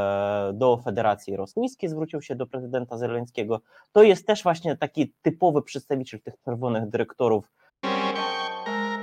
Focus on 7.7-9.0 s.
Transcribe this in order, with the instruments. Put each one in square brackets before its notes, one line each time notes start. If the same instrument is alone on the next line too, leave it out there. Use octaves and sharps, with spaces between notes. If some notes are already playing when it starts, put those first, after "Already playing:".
[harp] F#3 G#4 A#4 [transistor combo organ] G3 C4 C#4
[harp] C5 D#5 A5 [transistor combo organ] G5 C#6
[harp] G#3 E5 [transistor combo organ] A#4